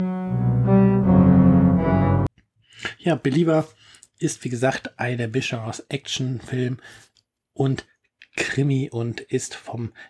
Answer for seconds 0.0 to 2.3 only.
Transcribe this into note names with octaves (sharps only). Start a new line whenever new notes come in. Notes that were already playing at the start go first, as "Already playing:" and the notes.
Already playing: F#3
C2 B2
G3
G1 F2 C#3 F#3
G1 F#2 C#3 E3